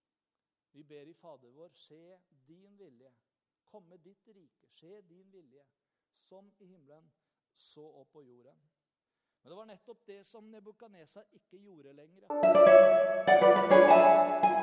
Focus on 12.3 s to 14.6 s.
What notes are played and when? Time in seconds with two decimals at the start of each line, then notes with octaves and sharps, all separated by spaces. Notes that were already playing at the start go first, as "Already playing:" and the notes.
Already playing: D4 A4
12.43 E5
12.55 D5
12.66 C#5 E5
13.27 D5 F#5
13.41 B4 D5
13.56 B4
13.70 D4 G#4 B4 C#5
13.88 A5
13.90 E5 G#5
14.43 G#5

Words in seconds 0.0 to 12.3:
Vi ber i Fader vår, skje din vilje. Komme ditt rike. Skje din vilje. Som i himmelen, så opp på jorden. Men det var nettopp det som Nebukadnesar ikke gjorde lenger.